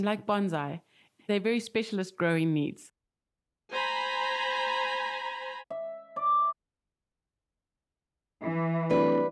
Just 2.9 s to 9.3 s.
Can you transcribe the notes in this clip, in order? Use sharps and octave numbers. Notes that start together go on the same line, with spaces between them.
C5 G#5 A#5 B5
E5
D5
E3
D1 G3 B4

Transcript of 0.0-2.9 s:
like bonsai. They're very specialist growing needs.